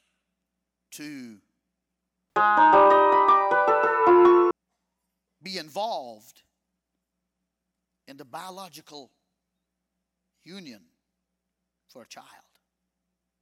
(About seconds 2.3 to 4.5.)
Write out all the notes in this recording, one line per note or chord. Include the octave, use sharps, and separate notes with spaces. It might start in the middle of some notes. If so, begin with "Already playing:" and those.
G#3
D#4
G3
D#5
B5
D6
B4
A4
A4
F4
C#6